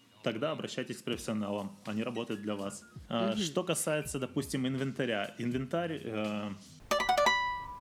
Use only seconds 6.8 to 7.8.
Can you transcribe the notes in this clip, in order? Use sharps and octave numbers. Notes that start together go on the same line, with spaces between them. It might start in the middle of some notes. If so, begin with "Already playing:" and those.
D5
B5
F#5
D5
B5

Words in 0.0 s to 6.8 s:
тогда обращайтесь к профессионалам, они работают для вас. Угу. Что касается, допустим, инвентаря. Инвентарь, э,